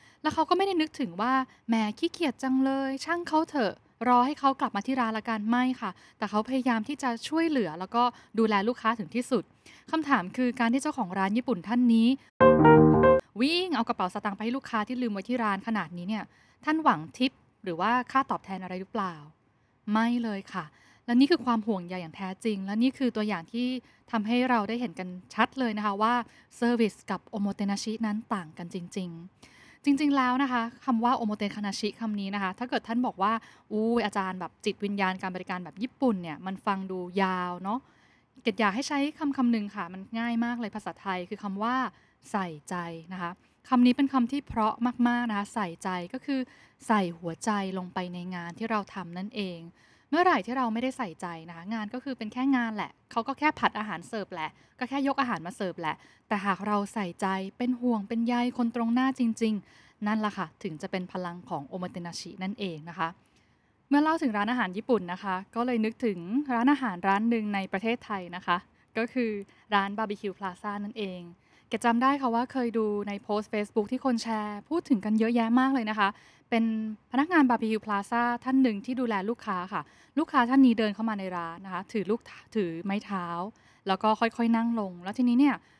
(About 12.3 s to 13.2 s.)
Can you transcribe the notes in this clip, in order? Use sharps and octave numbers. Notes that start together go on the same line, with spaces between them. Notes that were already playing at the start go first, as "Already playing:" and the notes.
D#2 C5
D#3
A#4
D#2
D#2
C5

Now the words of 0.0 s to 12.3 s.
แล้วเขาก็ไม่ได้นึกถึงว่าแหมขี้เกียจจังเลย ช่างเขาเถอะรอให้เขากลับมาที่ร้านละกันไม่ค่ะ แต่เขาพยายามที่จะช่วยเหลือ แล้วก็ดูแลลูกค้าถึงที่สุดคำถามคือการที่เจ้าของร้านญี่ปุ่นท่านนี้